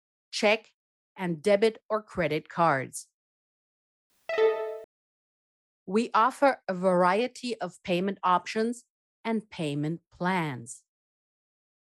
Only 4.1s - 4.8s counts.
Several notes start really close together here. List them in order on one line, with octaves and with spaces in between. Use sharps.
E5 D#5 A4